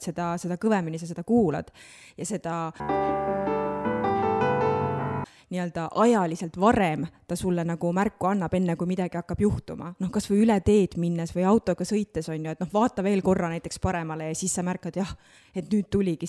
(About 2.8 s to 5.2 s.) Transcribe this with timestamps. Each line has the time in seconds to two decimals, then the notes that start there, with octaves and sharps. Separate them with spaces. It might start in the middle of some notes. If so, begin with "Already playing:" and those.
Already playing: D2
2.89 D4 G4
3.09 D4
3.28 G3
3.47 D4 A4
3.65 D4
3.85 A2 B4
4.03 G1 G4
4.22 G1 A4
4.41 C#3 B4
4.60 G1 A4
4.80 C#3
4.99 G1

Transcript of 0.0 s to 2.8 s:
seda, seda kõvemini sa seda kuulad. ja seda